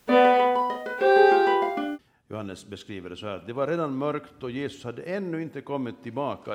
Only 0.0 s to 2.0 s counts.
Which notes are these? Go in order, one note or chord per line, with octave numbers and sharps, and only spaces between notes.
B3 D5
B4
B4
B5
D#5
B4
G4 C5
G#4
F4
B4
F5
D4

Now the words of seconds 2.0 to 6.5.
Johannes beskriver det så här. Det var redan mörkt och Jesus hade ännu inte kommit tillbaka.